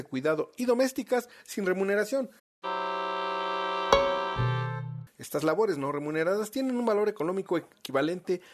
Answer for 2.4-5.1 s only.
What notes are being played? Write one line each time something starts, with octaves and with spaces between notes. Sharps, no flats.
F#3 E4 G4 C5
B3 C4 C#5
B2 D#3 A4 C5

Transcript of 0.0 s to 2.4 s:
cuidado y domésticas sin remuneración.